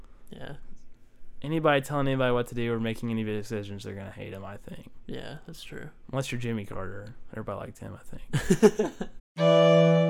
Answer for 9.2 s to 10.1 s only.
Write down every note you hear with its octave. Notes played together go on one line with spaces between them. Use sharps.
E3 D5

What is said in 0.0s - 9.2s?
yeah, Anybody telling anybody what to do or making any decisions, they're going to hate him. I think. yeah. That's true. Unless you're Jimmy Carter, everybody liked him. I think.